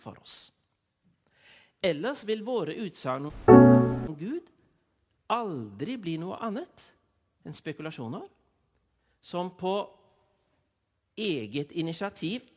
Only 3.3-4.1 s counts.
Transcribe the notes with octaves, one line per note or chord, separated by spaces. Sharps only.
B2 A3 C#4 F#4 A4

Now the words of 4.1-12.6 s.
om Gud aldri bli noe annet enn spekulasjoner som på eget initiativ